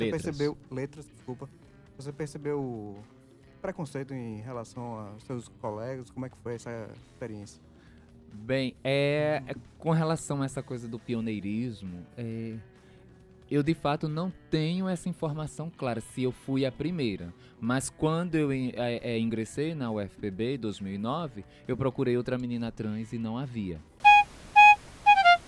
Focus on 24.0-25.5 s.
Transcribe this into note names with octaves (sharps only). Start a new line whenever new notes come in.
G#5
G#5
G#5
G5
F5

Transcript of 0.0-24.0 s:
Letras. percebeu. Letras, desculpa. Você percebeu preconceito em relação aos seus colegas? Como é que foi essa experiência? Bem, é, é, com relação a essa coisa do pioneirismo, é, eu de fato não tenho essa informação clara se eu fui a primeira. Mas quando eu é, é, ingressei na UFPB em 2009, eu procurei outra menina trans e não havia.